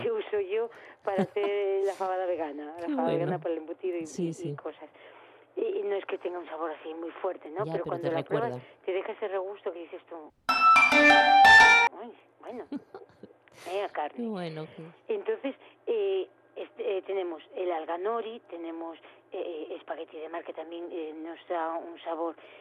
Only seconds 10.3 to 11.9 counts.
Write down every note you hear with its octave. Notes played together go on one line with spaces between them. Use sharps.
E6
D6
D4
G5
A5
A#4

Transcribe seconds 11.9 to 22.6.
ay, bueno, eh, carne. bueno. Entonces, eh, este, eh, tenemos el alga nori, tenemos eh, espagueti de mar que también eh, nos da un sabor.